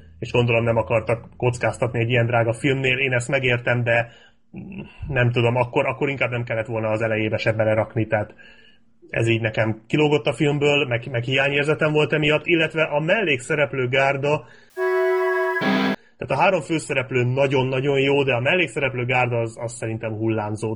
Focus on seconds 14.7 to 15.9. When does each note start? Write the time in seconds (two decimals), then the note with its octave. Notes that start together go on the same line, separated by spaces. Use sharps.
14.77 F#4 E5 B5 G#6
15.62 G3 G#3 C4